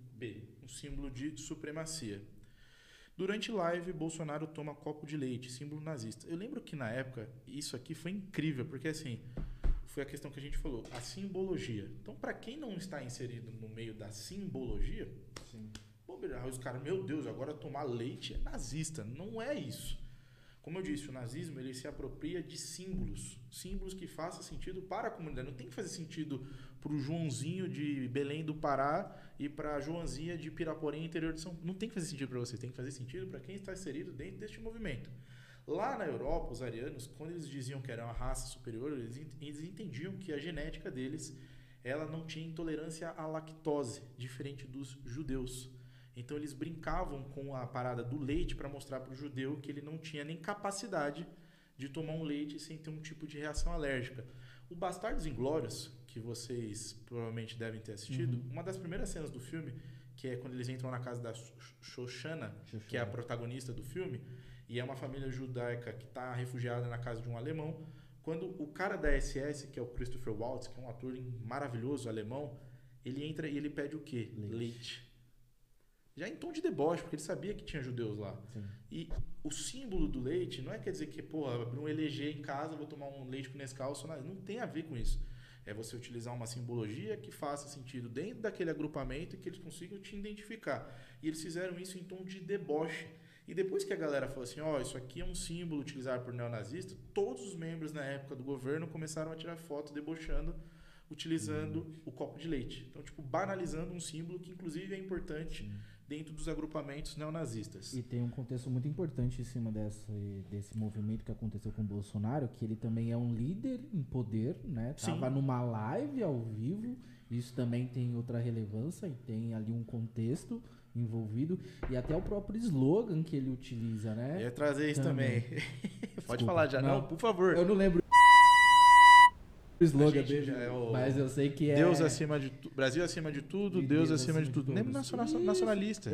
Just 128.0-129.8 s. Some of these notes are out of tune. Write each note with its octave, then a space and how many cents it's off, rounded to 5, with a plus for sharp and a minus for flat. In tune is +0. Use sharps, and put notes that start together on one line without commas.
B5 -10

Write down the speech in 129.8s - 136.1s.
o slogan dele, é o- mas eu sei que é Deus acima de tudo. Brasil acima de tudo, E Deus, acima de tudo. Todos. nacional- nacionalista.